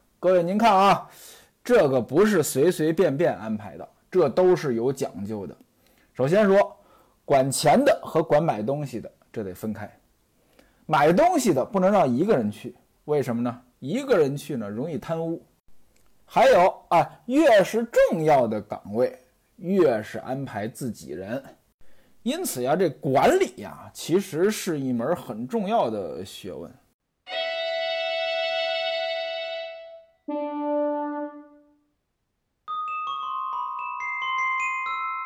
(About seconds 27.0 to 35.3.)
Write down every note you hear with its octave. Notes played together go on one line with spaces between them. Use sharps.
E5 F#5
D4
D#6
E7
C#6
C6
B5
E7
C7
C6
C7
D#7
E6